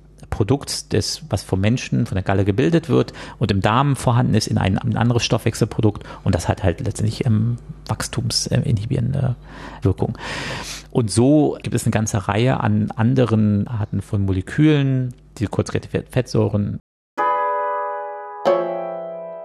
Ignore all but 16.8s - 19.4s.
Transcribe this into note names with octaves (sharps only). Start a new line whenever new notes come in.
G#4 B4 D5
F3 C#5 E5 G5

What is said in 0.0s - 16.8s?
Produkts, des, was vom Menschen, von der Galle gebildet wird und im Darm vorhanden ist, in ein, ein anderes Stoffwechselprodukt und das hat halt letztendlich ähm, wachstumsinhibierende Wirkung. Und so gibt es eine ganze Reihe an anderen Arten von Molekülen, die kurzkettige Fettsäuren